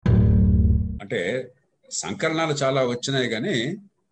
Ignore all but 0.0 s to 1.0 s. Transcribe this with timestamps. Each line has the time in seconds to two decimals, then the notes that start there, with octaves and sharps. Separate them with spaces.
0.06 D1 F#2